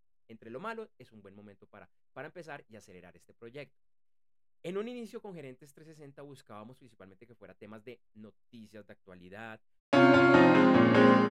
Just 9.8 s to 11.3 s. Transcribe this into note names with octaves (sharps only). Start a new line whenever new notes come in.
C3 C#4 F4
C#4 F4
F3 C4 D#4
G#3 C4
A#2 A#3 C#4
G#3 C4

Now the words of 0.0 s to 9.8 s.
entre lo malo, es un buen momento para, para empezar y acelerar este proyecto. En un inicio con Gerentes 360 buscábamos principalmente que fuera temas de noticias de actualidad,